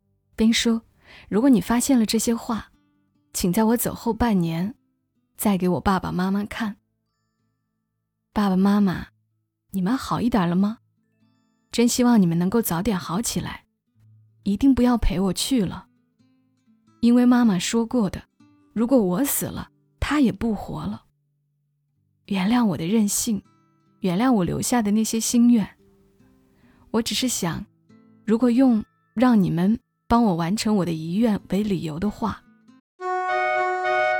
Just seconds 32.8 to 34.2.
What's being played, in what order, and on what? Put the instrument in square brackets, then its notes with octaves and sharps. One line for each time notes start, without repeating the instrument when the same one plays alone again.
[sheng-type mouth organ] F#4
D#5 F#5
F#4
D#5 F#5